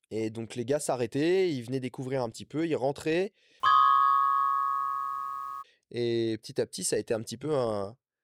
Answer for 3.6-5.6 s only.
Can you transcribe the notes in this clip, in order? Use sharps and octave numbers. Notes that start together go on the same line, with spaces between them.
C6 C#6 D#6 G#6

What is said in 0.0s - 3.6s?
et donc les gars s'arrêtaient, ils venaient découvrir un petit peu, ils rentraient.